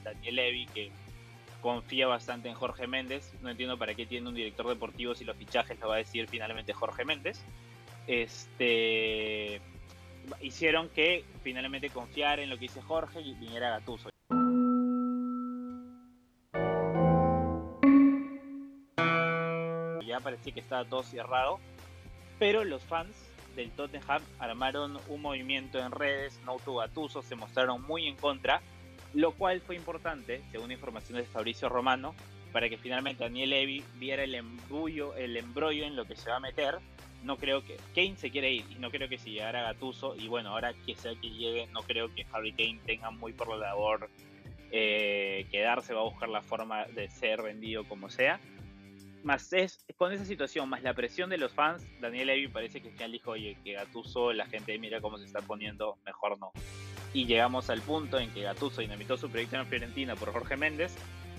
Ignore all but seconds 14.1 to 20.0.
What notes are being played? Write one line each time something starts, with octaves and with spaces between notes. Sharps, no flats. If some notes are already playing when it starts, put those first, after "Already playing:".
B3 E6
A1 F#2 E3 D5 F#5
E2 E3 A3 C4 F#5
C#4
E3